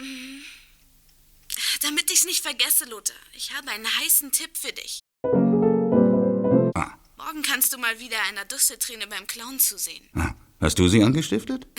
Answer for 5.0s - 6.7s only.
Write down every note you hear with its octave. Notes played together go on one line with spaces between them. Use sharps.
B4
C#3 F#3 A#3 A#4
G#4
A4
A#2 G3 C4 B4
B4
C5
B4
C3 F3 A3 C4 C5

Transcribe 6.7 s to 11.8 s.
Ah. Morgen kannst du mal wieder einer Dusselträne beim Clown zusehen. Hast du sie angestiftet?